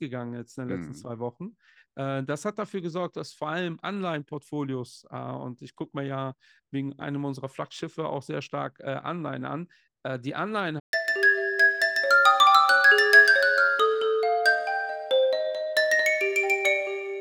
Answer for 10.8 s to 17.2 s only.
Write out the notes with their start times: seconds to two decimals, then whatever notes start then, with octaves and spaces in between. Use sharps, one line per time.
10.93 E5 A6
11.08 A6
11.16 G4
11.23 G#6
11.37 E5
11.59 E5 G#6
11.81 E5 A6
11.96 A6
12.03 C#5
12.11 F6
12.25 G5 D#6
12.40 D6
12.47 G5
12.55 E6
12.69 C#5 F#6
12.84 G#6
12.92 G#4
12.98 A6
13.13 E5 G#6
13.28 G6
13.36 C#5
13.43 F#6
13.57 C#5 F6
13.79 A4 D#6
14.01 A4
14.23 F5
14.45 D#5 G6
14.67 G5
14.89 D#5
15.11 C5
15.33 D#5
15.55 D#5
15.77 D#5 A6
15.91 A#6
15.99 D#5
16.06 C#7
16.21 G4 D7
16.36 D7
16.43 G5
16.50 D7
16.65 D5 C#7
16.87 G4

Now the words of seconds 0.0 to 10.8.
gegangen jetzt in den letzten mhm. zwei Wochen. Äh, das hat dafür gesorgt, dass vor allem Anleihenportfolios, äh, und ich gucke mir ja wegen einem unserer Flaggschiffe auch sehr stark Anleihen an, die Anleihen